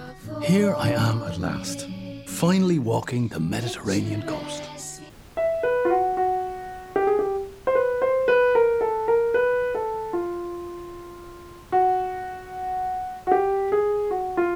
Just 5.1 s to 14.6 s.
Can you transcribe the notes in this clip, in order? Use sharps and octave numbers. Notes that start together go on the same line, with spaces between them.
E5
B4
F4
F#4
F#4
G4
G#4
G4
C5
B4
C5
B4
A#4
A4
A#4
B4
A4
F4
F#4
F#4
G4
G#4
F#4
F4